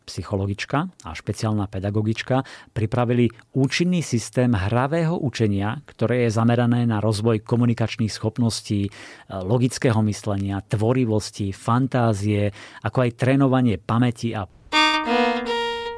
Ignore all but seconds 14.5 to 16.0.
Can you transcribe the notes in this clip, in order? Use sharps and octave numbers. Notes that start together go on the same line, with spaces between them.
D#4 D6
A#3 B3
A#4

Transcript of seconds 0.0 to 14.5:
psychologička a špeciálna pedagogička pripravili účinný systém hravého učenia, ktoré je zamerané na rozvoj komunikačných schopností, logického myslenia, tvorivosti, fantázie, ako aj trénovanie pamäti a